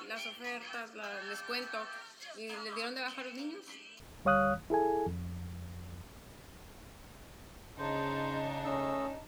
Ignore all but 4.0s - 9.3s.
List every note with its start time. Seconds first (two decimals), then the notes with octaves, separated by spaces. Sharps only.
4.25 D2 G3 C#5 F5 D#6 F#6
4.70 E4 G#4 A4 G#5
5.06 F2
7.78 C#3 D4 D#4 C5 A5
8.65 A3 C#4 D#5 E6